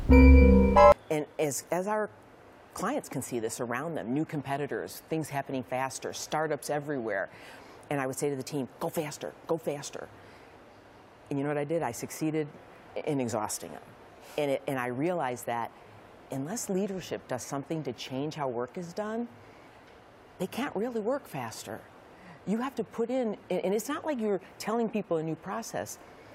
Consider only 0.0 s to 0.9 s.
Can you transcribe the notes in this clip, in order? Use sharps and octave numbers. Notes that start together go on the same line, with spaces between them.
C#2 C4 A#4 B4 D7
G3
D5 G#5 B5 C6 E6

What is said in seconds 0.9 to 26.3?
and as, as our clients can see this around them, new competitors, things happening faster, startups everywhere. And I would say to the team, go faster, go faster. And you know what I did? I succeeded in exhausting them. And, it, and I realized that unless leadership does something to change how work is done, they can't really work faster. You have to put in, and it's not like you're telling people a new process,